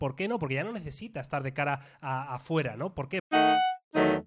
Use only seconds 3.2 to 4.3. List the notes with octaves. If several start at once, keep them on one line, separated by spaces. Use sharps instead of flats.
D#3 A3 D#4 F#5
E2 D#3 F#3 A3 D#4